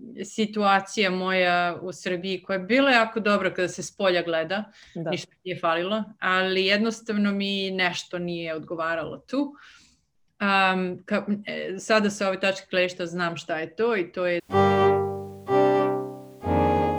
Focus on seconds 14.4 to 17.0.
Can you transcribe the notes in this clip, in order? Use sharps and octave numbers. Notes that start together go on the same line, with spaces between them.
G2 D3 G3 A#3 G4
C3 G3 D4 G4
F2 D#3 A#3 D4 G#4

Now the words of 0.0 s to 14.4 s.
situacija moja u Srbiji koja je bila jako dobra kada se s polja gleda, da. ništa nije falilo, ali jednostavno mi nešto nije odgovaralo tu. Um, ka, e, sada sa ove tačke gledišta znam šta je to i to je